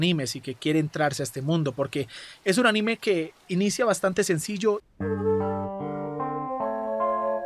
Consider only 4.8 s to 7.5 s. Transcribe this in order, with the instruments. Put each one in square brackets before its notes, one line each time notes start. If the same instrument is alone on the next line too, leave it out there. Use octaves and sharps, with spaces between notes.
[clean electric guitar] G2 [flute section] A#4
[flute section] A4
G#4
A4
[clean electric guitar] G3
[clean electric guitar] D3 [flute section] A#4
[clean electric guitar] C4
[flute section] C5
[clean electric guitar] A3 [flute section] C#5
[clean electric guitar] F4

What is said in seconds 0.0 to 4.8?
animes y que quiere entrarse a este mundo, porque es un anime que inicia bastante sencillo